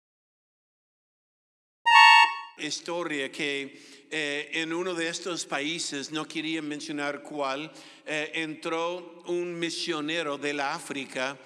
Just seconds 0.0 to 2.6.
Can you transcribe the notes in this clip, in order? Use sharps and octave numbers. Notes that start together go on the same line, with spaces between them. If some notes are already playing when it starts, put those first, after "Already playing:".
A5 A#5 C#6